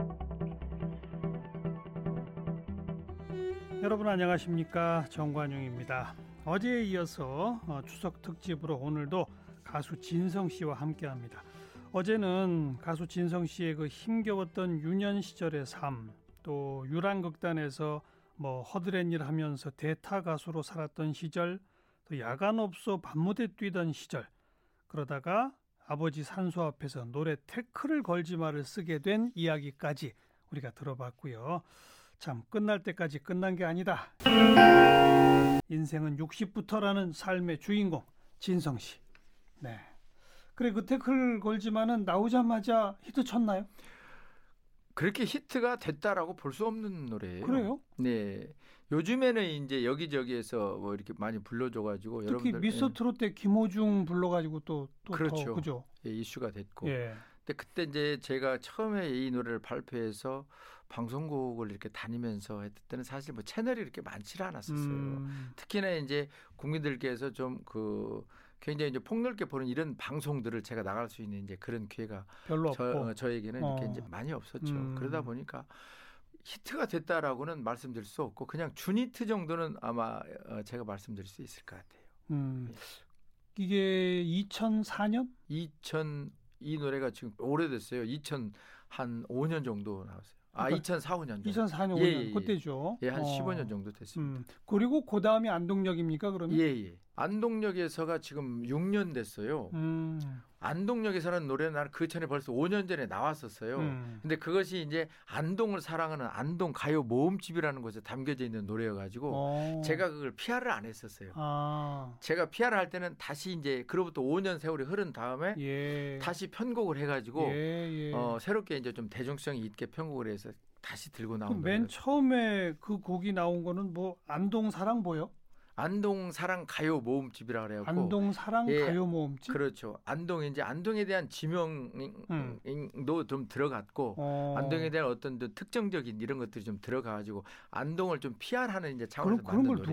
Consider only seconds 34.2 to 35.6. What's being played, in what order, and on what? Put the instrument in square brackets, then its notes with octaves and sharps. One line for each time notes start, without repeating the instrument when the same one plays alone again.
[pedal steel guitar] A3 A#3 C4
[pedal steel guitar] C#3 A#4 [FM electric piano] F4 G5